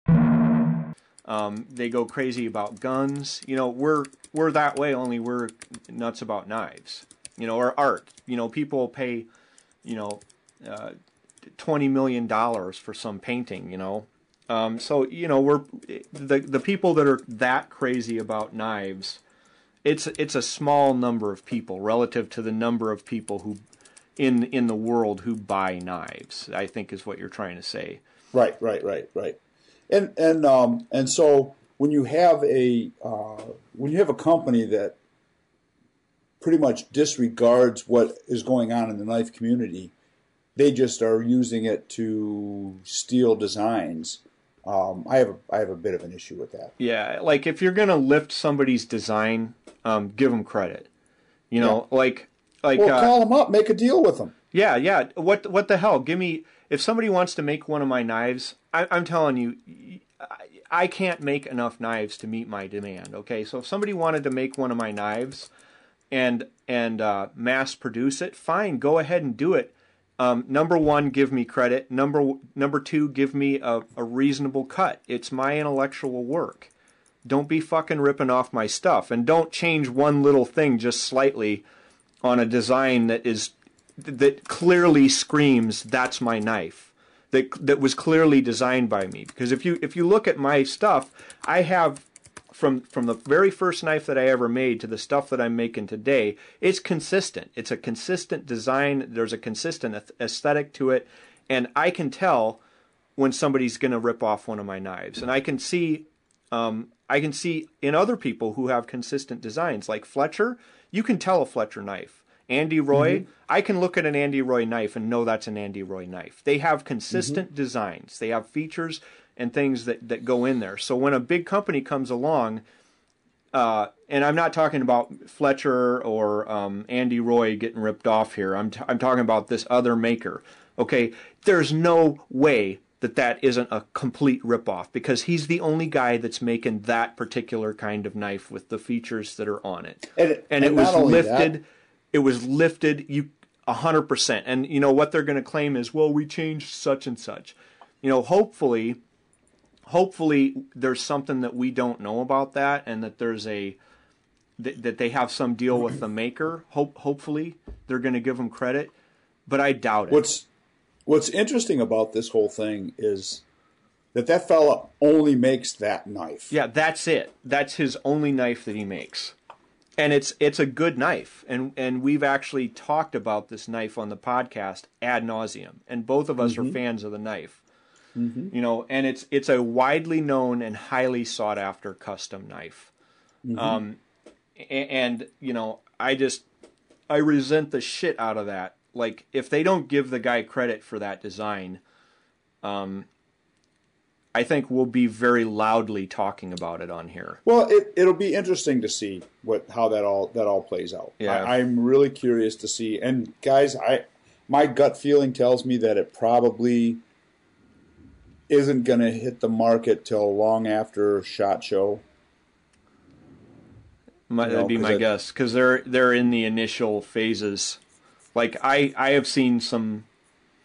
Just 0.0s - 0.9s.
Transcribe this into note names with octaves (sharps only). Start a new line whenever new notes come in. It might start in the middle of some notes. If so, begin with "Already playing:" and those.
D#3 E3 A#3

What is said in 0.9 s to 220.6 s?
Um, they go crazy about guns. You know, we're we're that way. Only we're nuts about knives. You know, or art. You know, people pay. You know, uh, twenty million dollars for some painting. You know, um, so you know we're the the people that are that crazy about knives. It's it's a small number of people relative to the number of people who in in the world who buy knives. I think is what you're trying to say. Right, right, right, right. And and um and so when you have a uh, when you have a company that pretty much disregards what is going on in the knife community, they just are using it to steal designs. Um, I have a, I have a bit of an issue with that. Yeah, like if you're gonna lift somebody's design, um, give them credit. You know, like like Well, uh, call them up, make a deal with them. Yeah, yeah. What what the hell? Give me if somebody wants to make one of my knives. I, I'm telling you, I, I can't make enough knives to meet my demand. Okay, so if somebody wanted to make one of my knives and and uh, mass produce it, fine, go ahead and do it. Um, number one, give me credit. Number number two, give me a, a reasonable cut. It's my intellectual work. Don't be fucking ripping off my stuff, and don't change one little thing just slightly on a design that is that clearly screams that's my knife. That that was clearly designed by me. Because if you if you look at my stuff, I have from from the very first knife that I ever made to the stuff that I'm making today, it's consistent. It's a consistent design. There's a consistent aesthetic to it, and I can tell when somebody's going to rip off one of my knives, and I can see. Um, I can see in other people who have consistent designs, like Fletcher. You can tell a Fletcher knife. Andy Roy, I can look at an Andy Roy knife and know that's an Andy Roy knife. They have consistent designs. They have features and things that, that go in there. So when a big company comes along, uh, and I'm not talking about Fletcher or um, Andy Roy getting ripped off here. I'm, t- I'm talking about this other maker. Okay, there's no way that that isn't a complete ripoff because he's the only guy that's making that particular kind of knife with the features that are on it. And- it and was lifted. that- it was lifted. You a hundred percent. And you know what they're going to claim is, well, we changed such and such. You know, hopefully hopefully there's something that we don't know about that and that there's a that, that they have some deal with the maker hope hopefully they're going to give them credit but i doubt it What's What's interesting about this whole thing is that that fella only makes that knife. yeah that's it. That's his only knife that he makes. And it's it's a good knife. And and we've actually talked about this knife on the podcast ad nauseum. And both of us are mm-hmm. fans of the knife. Mm-hmm. You know and it's it's a widely known and highly sought after custom knife. Mm-hmm. Um a- and you know i just i resent the shit out of that like if they don't give the guy credit for that design um i think we'll be very loudly talking about it on here Well, it, it'll be interesting to see what how that all that all plays out. Yeah. I, I'm really curious to see. And guys, I my gut feeling tells me that it probably isn't going to hit the market till long after Shot Show. My, that'd be my it- guess because they're they're in the initial phases. Like I I have seen some.